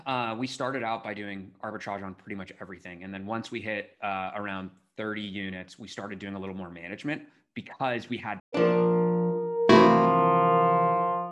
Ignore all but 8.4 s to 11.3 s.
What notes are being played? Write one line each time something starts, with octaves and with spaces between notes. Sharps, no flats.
F3 D4 A#4
C3 E3 F3 A3 E4 F#4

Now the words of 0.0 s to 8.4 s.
Uh, we started out by doing arbitrage on pretty much everything, and then once we hit uh, around 30 units, we started doing a little more management because we had